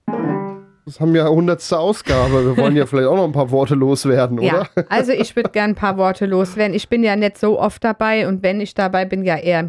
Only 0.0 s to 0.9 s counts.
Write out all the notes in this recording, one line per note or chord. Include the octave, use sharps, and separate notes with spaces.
G#3
A#3
E3
D3
G3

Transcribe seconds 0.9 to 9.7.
Das haben ja hundertste Ausgabe. Wir wollen ja vielleicht auch noch ein paar Worte loswerden, Ja, oder? also ich würde gern ein paar Worte loswerden. Ich bin ja nicht so oft dabei und wenn ich dabei bin, ja eher im